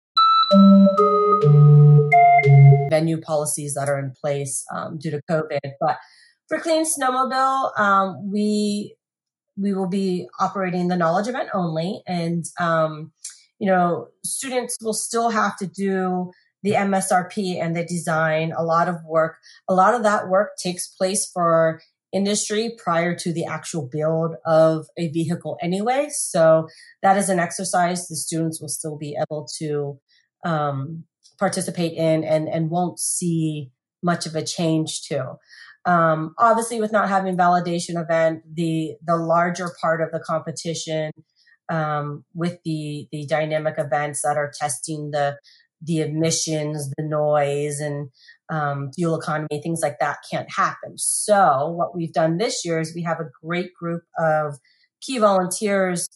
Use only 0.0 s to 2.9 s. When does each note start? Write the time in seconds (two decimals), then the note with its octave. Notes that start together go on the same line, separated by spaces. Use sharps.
0.17 E6
0.52 G3
0.98 G#4
1.43 D3
2.12 F5
2.45 C#3